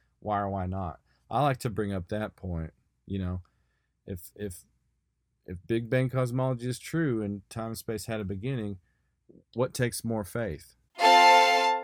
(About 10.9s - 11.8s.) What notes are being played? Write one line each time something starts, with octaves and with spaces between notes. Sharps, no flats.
C4 F4 A4 F5 A5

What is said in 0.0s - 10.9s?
Why or why not? I like to bring up that point. You know, if if if Big Bang cosmology is true and time and space had a beginning, what takes more faith?